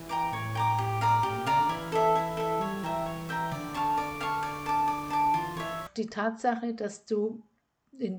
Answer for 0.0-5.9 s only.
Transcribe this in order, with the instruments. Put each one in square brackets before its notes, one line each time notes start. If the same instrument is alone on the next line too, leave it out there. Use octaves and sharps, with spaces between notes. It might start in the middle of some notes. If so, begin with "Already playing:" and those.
Already playing: [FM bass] E3
[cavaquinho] G5 A#5 D6
[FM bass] A2 [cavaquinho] C#5
[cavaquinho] G5 A#5 D6
G4
D5 F5 A#5
[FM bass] A2 [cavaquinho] G4
[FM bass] A#2
[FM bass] C#3 [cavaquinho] D5 F5 A#5
[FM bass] D3
[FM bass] E3 [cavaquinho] E4
[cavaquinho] A4 E5
E4
A4 E5
[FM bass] G3 [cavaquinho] C#5
[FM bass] E3 [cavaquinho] E5 G5 A#5
[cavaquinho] C#5
E5 G5 A#5
[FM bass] D3 [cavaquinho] D5
[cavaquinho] F5 A5 C#6
D5
F5 A5 C#6
D5
A5 D6
D5
A5 D6
[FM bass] E3 [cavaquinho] F4
[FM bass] E3 [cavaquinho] C#5 E5